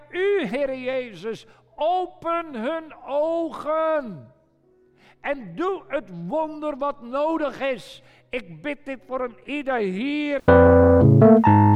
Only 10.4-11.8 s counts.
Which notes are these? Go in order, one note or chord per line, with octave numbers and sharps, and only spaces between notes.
F2 C4 B4 D5
A2 C#3
A3 A#3
G#2 A5 A#5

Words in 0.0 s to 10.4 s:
u, Heer Jezus. Open hun ogen. En doe het wonder wat nodig is. Ik bid dit voor een ieder hier